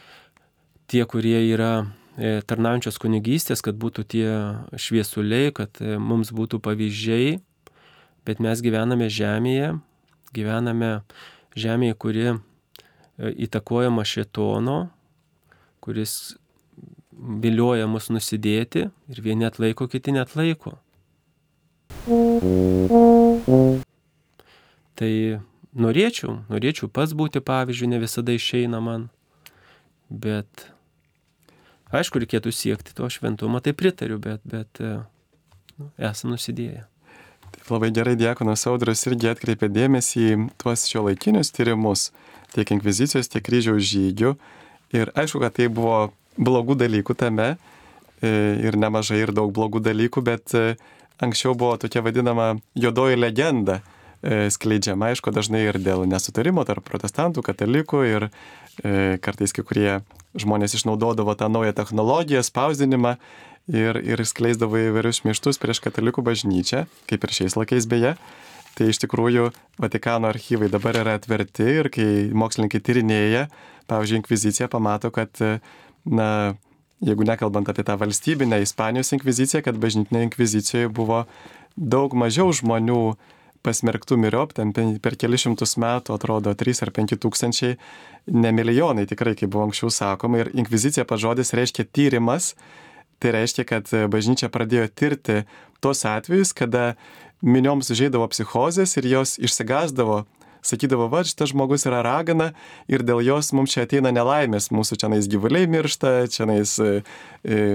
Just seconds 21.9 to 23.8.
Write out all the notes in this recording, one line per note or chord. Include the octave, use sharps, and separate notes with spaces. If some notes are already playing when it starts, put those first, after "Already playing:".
A#3
F#2
A#3
C3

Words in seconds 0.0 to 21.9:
tie, kurie yra tarnaujančios kunigystės, kad būtų tie šviesuliai, kad mums būtų pavyzdžiai bet mes gyvename žemėje, gyvename žemėje, kuri e, įtakojama šetono, kuris vilioja mus nusidėti ir vieni atlaiko, kiti net laiko.